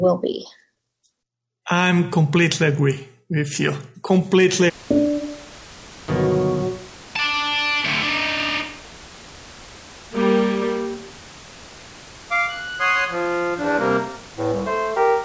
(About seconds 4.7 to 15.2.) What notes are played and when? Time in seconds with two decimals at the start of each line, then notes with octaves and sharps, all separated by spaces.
4.90 D4
6.08 G1 B2 D#3 F#3
7.16 D5 A5
7.85 D2 A2
8.03 D4 D#4
10.12 G3 A#3
12.31 F5 D6
12.49 F#6
12.80 C#5 F#5 C6 D#6
13.11 F3
13.59 E2 D4
13.78 C3 G3 A#3
14.38 E2 A2
14.53 C2
14.66 A3 C5
14.96 G4 A#4